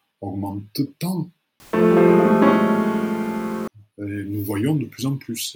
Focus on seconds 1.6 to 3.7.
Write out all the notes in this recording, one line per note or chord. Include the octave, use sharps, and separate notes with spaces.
F3 A3
G3
F3
G#3
F3
A3
G#3 C#4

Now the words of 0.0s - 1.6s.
augmentent tant,